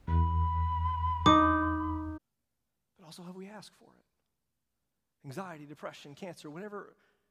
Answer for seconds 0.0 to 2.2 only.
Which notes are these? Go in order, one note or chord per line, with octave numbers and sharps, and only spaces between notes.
E2 B5
D#4 D6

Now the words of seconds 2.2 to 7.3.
But also, have we asked for it? Anxiety, depression, cancer, whatever